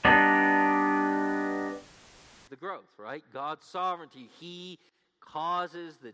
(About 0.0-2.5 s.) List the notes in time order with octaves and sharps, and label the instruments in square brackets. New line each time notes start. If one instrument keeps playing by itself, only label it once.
[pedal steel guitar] G3 B3 D4 D#4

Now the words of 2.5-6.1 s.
the growth, right? God's sovereignty. He causes the